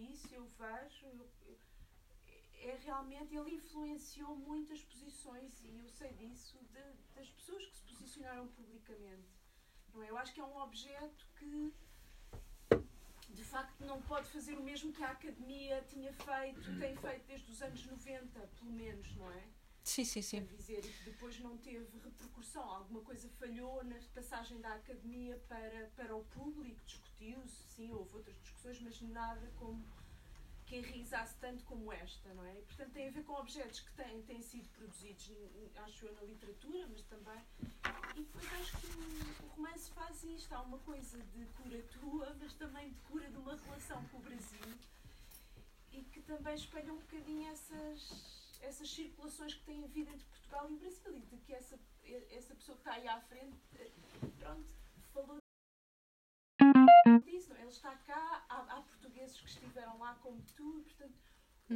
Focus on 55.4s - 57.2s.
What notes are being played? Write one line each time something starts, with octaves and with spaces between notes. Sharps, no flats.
C#4
C4
F5
A#3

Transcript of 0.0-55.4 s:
isso, eu vejo. Eu, eu, é realmente, ele influenciou muitas posições, e eu sei disso, de, das pessoas que se posicionaram publicamente. Não é? Eu acho que é um objeto que, de facto, não pode fazer o mesmo que a academia tinha feito, tem feito desde os anos 90, pelo menos, não é? Sim, sim, sim. Quer dizer, e que depois não teve repercussão. Alguma coisa falhou na passagem da academia para, para o público, discutiu-se, sim, houve outras discussões, mas nada como que enraizasse tanto como esta, não é? Portanto, tem a ver com objetos que têm, têm sido produzidos, acho eu, na literatura, mas também. E depois acho que o, romance faz isto. Há uma coisa de cura tua, mas também de cura de uma relação com o Brasil e que também espelha um bocadinho essas essas circulações que têm havido entre Portugal e o Brasil e de que essa, essa pessoa que está aí à frente, eh, pronto, falou